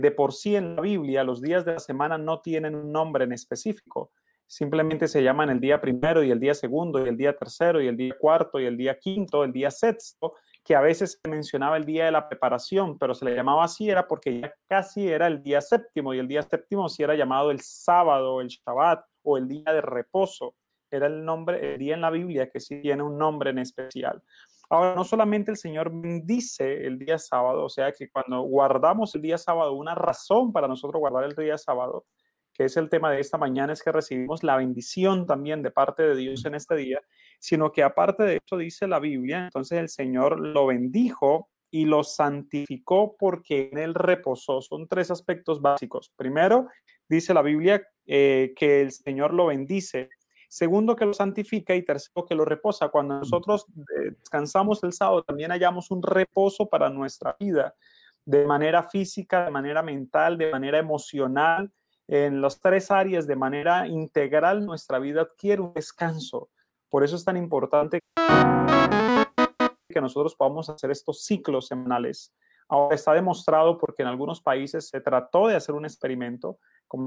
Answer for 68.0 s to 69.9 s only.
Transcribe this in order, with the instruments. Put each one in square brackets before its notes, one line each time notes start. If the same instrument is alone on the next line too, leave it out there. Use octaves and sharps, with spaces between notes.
[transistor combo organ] E4
[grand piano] D#2 C#3 F#3 B3 [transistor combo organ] D#4 F#4
[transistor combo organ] D#4
C#4 E4
G#3
A3
B3
A3 C#4
B3 D#4
B3 D#4